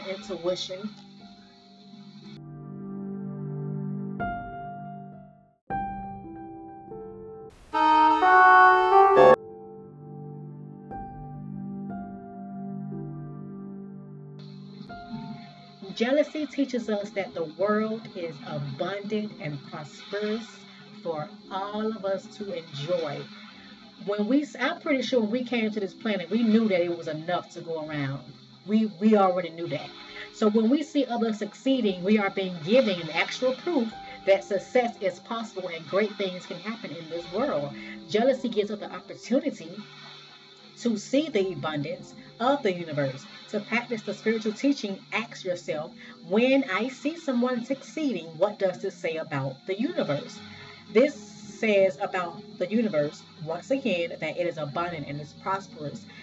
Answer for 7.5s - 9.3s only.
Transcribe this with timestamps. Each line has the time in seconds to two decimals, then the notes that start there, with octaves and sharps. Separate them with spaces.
7.73 D#4 A4
8.09 A4
8.22 F#4
8.91 G4
9.16 D2 A#3 C#5 A5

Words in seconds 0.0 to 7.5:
Intuition